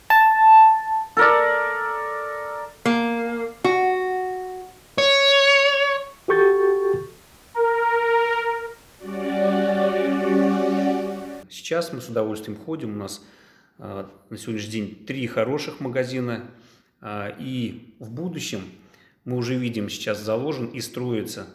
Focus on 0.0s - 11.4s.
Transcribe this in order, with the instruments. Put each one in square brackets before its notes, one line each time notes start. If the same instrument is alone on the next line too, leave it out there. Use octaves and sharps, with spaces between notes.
[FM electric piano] A5
[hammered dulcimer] A4 A#4 D5
[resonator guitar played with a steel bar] A#3
F#4
[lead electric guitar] C#5
[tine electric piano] F#4 G4 A4 C#6 G6 A6
[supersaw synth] A#4
[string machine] G3 C#4 F#4 D5